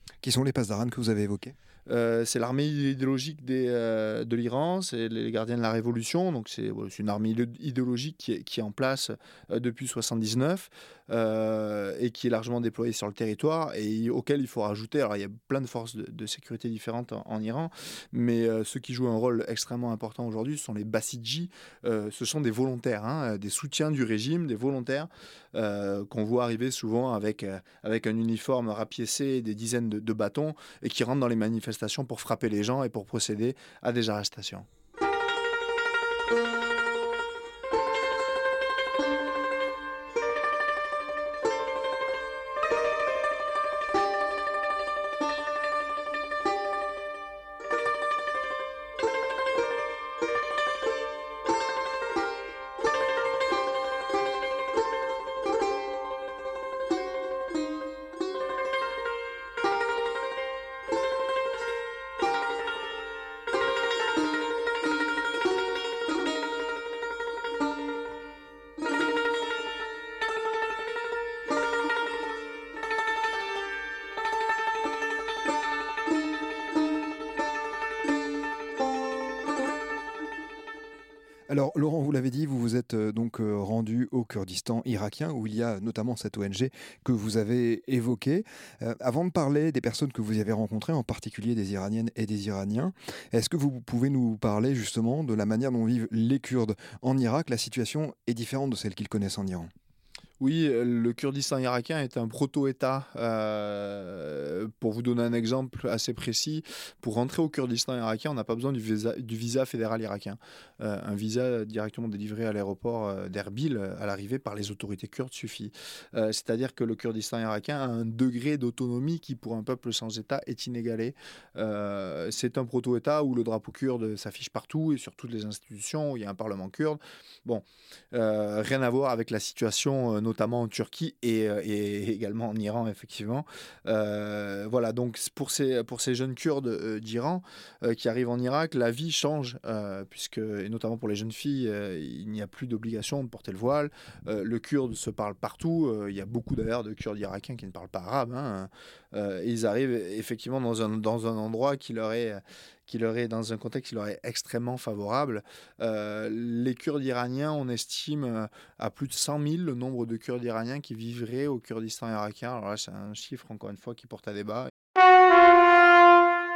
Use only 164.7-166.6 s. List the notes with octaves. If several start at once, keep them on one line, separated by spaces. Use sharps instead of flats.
F#4
F4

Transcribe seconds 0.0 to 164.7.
Qui sont les passes d'Aran que vous avez évoquées euh, c'est l'armée idéologique des, euh, de l'Iran, c'est les gardiens de la révolution, donc c'est une armée idéologique qui est, qui est en place euh, depuis 79 et qui est largement déployée sur le territoire et auquel il faut rajouter, alors il y a plein de forces de, sécurité différentes en, Iran, mais ceux qui jouent un rôle extrêmement important aujourd'hui sont les Basiji, ce sont des volontaires, hein, des soutiens du régime, des volontaires qu'on voit arriver souvent avec, avec un uniforme rapiécé, des dizaines de, bâtons et qui rentrent dans les manifestations pour frapper les gens et pour procéder à des arrestations. Laurent, vous l'avez dit, vous vous êtes euh, donc euh, rendu au Kurdistan irakien où il y a notamment cette ONG que vous avez évoquée. Euh, avant de parler des personnes que vous y avez rencontrées, en particulier des Iraniennes et des Iraniens, est-ce que vous pouvez nous parler justement de la manière dont vivent les Kurdes en Irak? La situation est différente de celle qu'ils connaissent en Iran. Oui, le Kurdistan irakien est un proto-État. Euh, pour vous donner un exemple assez précis, pour rentrer au Kurdistan irakien, on n'a pas besoin du visa, fédéral irakien. Euh, un visa directement délivré à l'aéroport euh, d'Erbil à l'arrivée par les autorités kurdes suffit. C'est-à-dire que le Kurdistan irakien a un degré d'autonomie qui, pour un peuple sans État, est inégalé. C'est un proto-État où le drapeau kurde s'affiche partout et sur toutes les institutions, où il y a un parlement kurde. Bon, rien à voir avec la situation notamment en Turquie et, euh, également en Iran, effectivement. Euh, voilà, donc pour ces, pour ces jeunes Kurdes euh, d'Iran qui arrivent en Irak, la vie change, puisque, et notamment pour les jeunes filles, il n'y a plus d'obligation de porter le voile. le kurde se parle partout. il y a beaucoup d'ailleurs de Kurdes irakiens qui ne parlent pas arabe. Hein. ils arrivent effectivement dans un, dans un endroit qui leur est qui leur est dans un contexte qui leur est extrêmement favorable. Les Kurdes iraniens, on estime à plus de 100 000 le nombre de Kurdes iraniens qui vivraient au Kurdistan irakien. Alors là, c'est un chiffre, encore une fois, qui porte à débat.